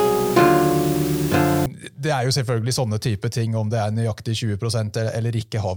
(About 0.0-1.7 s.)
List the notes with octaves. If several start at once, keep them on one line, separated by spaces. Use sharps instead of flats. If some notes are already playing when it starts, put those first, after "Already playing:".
Already playing: C2 B2 F#3 G#4
D#2 D3 F#3 F4
F#2 D3 F3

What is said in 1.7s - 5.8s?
Det er jo selvfølgelig sånne type ting, om det er nøyaktig 20% eller ikke, har